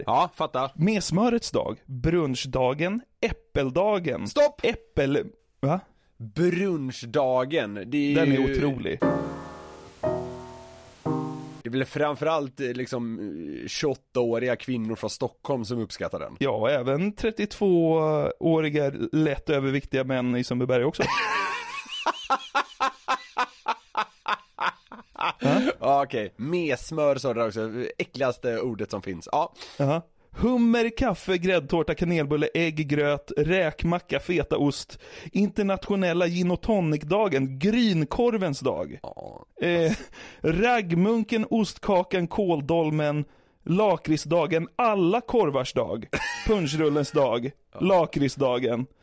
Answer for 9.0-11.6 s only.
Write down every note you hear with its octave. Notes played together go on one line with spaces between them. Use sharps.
D#2 C#3 F3 D5
E2 B2 D#5
C3 D#3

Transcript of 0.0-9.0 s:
Ja, fattar. Med smörets dag, brunchdagen, äppeldagen. Stopp! Äppel... Va? brunchdagen. Det är Den är ju, otrolig.